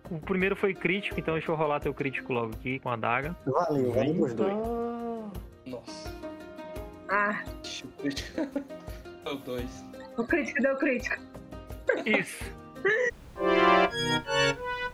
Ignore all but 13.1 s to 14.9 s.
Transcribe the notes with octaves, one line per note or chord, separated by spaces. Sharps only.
F#3 E4 F4 G4 C5 D5
B2 D#3 A#4 G#6
C#3 A#4 C#5 A5 F#6
B4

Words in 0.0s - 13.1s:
o primeiro foi crítico, então deixa eu rolar teu crítico logo aqui com a daga. Valeu, valeu pros dois. Nossa. Ah, Deu dois. o crítico deu crítico. Isso.